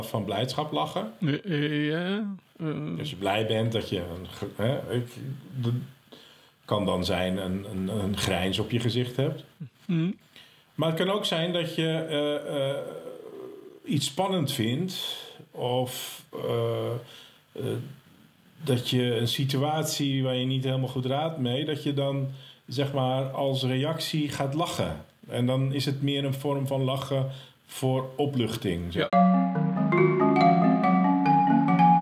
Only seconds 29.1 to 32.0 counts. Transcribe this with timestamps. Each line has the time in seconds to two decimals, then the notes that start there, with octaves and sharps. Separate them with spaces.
29.13 F#3 F5
29.34 C4
29.55 D#3
29.76 G#3 C4
29.92 F4
29.98 D#3 F#4
30.20 G#3 C#4
30.36 F#5
30.41 F3 F5
30.62 G#3 C4
30.83 F#3 F#5
31.04 C#4
31.25 D#3 G#5
31.47 A#3 C#4
31.68 F3 F#5
31.79 G#5